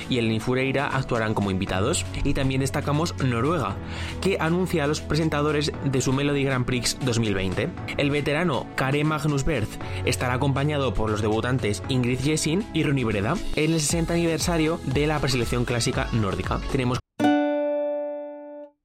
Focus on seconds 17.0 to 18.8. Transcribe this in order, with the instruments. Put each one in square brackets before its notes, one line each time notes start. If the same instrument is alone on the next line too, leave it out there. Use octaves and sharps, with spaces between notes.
[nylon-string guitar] D4 F#5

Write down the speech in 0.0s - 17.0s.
y Eleni Fureira, actuarán como invitados. Y también destacamos Noruega, que anuncia a los presentadores de su Melody Grand Prix 2020. El veterano Kare Magnus Berth estará acompañado por los debutantes Ingrid Jessin y Ronnie Breda en el 60 aniversario de la preselección clásica nórdica. Tenemos